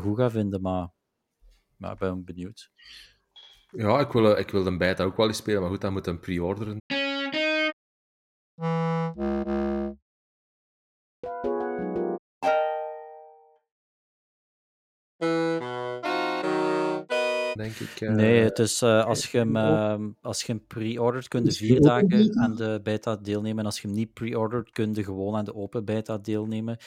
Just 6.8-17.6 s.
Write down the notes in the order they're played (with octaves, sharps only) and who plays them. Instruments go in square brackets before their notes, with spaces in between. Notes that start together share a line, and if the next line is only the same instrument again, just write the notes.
[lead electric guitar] C#4
D#4
[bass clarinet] E3
C#2
C#2
[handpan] B4 F5
B3 F4 G#4 A4 B4 C#5
F#5
F#3 G#3 D#4
F4 G4 A#4
[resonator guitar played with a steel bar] A#4 D#5 E5 G5 A5
[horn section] E3
B2
F3 C4 D#4 F4 F#4
D#3 F#3
B3 F#4 A#4 B4 D#5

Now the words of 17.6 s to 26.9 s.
denk ik. eh. Nee, het is, eh, als, je hem, eh, als je hem pre-ordert, kun je vier dagen aan de beta deelnemen. En als je hem niet pre-ordert, kun je gewoon aan de open beta deelnemen.